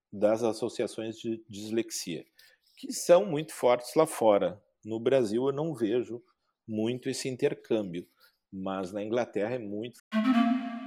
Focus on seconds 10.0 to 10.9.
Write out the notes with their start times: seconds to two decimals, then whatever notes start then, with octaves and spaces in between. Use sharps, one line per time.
10.12 A3
10.24 C4
10.33 A#3